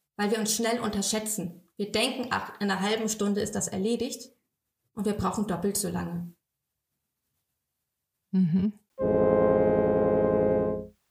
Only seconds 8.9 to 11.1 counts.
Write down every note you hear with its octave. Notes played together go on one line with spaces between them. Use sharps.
A1 F2 G#3 C5